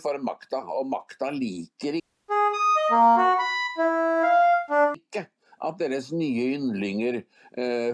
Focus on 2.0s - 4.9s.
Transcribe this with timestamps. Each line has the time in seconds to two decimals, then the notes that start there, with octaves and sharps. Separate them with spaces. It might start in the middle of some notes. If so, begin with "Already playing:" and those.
2.30 G#4
2.53 D#6
2.76 D#5
2.91 A#3
3.17 F#4
3.39 B5
3.78 E4
4.23 F5
4.70 D4